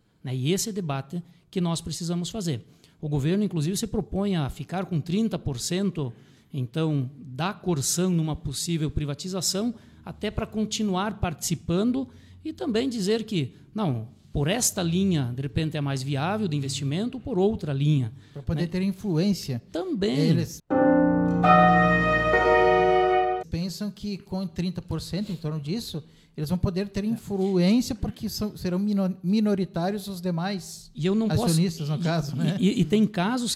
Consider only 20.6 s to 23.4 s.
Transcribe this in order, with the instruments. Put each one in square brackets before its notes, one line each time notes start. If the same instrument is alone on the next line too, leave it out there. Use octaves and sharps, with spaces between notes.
[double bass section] A#1 F2 D#3 [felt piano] C4 D4
[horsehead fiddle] D#5 [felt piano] F#5 D#6 E6
[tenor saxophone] F#4 [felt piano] A#4